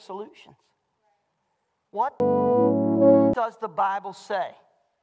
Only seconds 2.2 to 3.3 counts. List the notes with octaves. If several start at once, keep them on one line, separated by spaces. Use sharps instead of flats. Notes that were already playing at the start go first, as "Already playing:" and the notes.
Already playing: G2 D3 A3 B3 B4
A2 F#3 C#4 E4
C#4 C#5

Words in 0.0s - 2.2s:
solutions. What